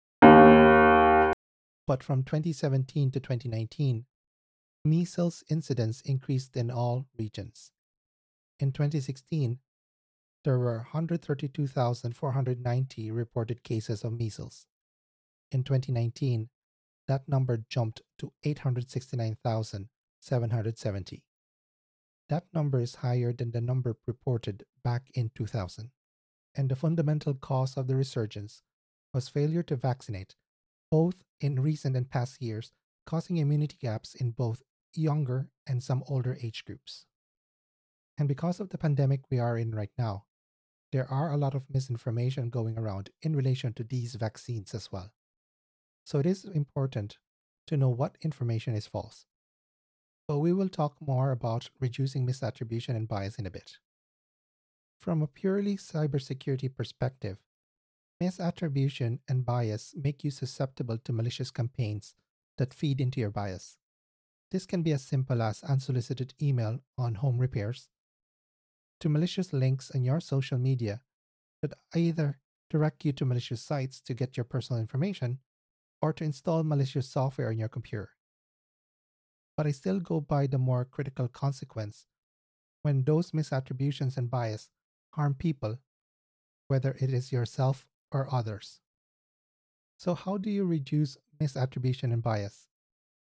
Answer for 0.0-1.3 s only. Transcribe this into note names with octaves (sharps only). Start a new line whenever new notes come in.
D#2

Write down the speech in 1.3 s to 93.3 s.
But from 2017 to 2019, measles incidence increased in all regions. In 2016, there were 132,490 reported cases of measles. In 2019, that number jumped to 869,770. That number is higher than the number reported back in 2000 and the fundamental cause of the resurgence was failure to vaccinate, both in recent and past years, causing immunity gaps in both younger and some older age groups. And because of the pandemic we are in right now, there are a lot of misinformation going around in relation to these vaccines as well. So it is important to know what information is false. But we will talk more about reducing misattribution and bias in a bit. From a purely cybersecurity perspective, misattribution and bias make you susceptible to malicious campaigns that feed into your bias. This can be as simple as unsolicited email on home repairs, to malicious links on your social media that either direct you to malicious sites to get your personal information or to install malicious software on your computer. But I still go by the more critical consequence when those misattributions and bias harm people, whether it is yourself or others. So, how do you reduce misattribution and bias?